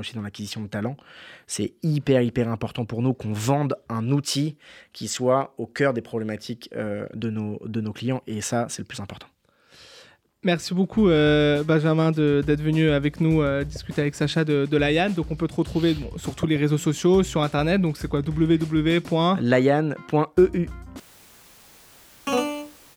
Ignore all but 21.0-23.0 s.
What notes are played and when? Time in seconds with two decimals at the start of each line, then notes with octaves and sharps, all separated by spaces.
22.27 C#4
22.32 B3
22.38 D4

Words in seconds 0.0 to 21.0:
aussi dans l'acquisition de talents. C'est hyper, hyper important pour nous qu'on vende un outil qui soit au cœur des problématiques euh, de, nos, de nos clients. Et ça, c'est le plus important. Merci beaucoup euh, Benjamin d'être venu avec nous euh, discuter avec Sacha de, de. Donc on peut te retrouver bon, sur tous les réseaux sociaux, sur internet. Donc c'est quoi? Www. Layan.eu